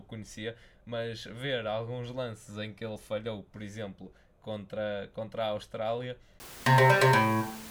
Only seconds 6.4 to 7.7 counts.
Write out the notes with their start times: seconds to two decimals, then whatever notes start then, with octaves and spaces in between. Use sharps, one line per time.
6.66 C3
6.78 C3
6.90 G3
7.01 C3
7.13 A2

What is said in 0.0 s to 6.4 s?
conhecia, mas ver alguns lances em que ele falhou, por exemplo, contra, contra a Austrália,